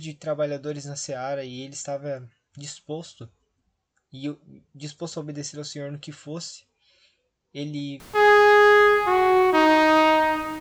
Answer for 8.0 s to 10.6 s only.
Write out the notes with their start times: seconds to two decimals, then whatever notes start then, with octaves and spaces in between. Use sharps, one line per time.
8.15 G#4
9.07 F#4
9.53 D#4